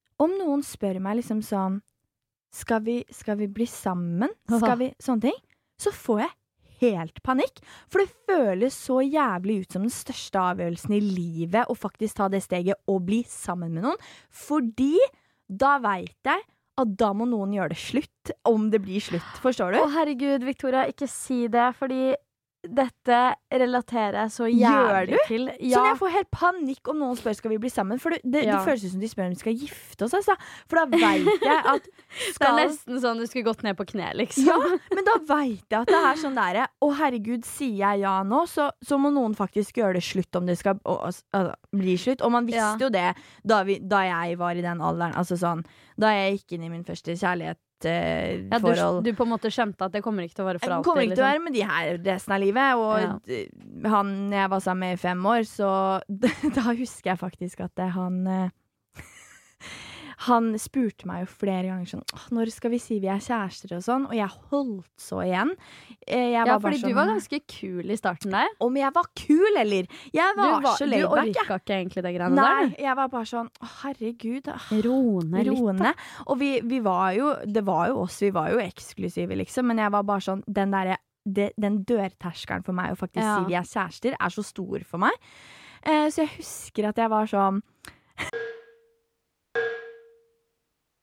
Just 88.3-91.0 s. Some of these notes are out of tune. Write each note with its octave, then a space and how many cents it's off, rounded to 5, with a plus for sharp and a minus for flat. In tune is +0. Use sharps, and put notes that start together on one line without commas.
A#4 -25
A#4 -20